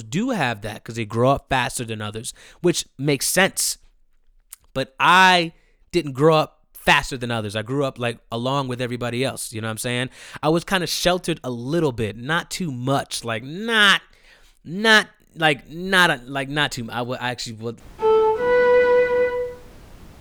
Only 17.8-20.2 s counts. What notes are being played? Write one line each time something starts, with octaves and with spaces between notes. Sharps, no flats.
A4
B4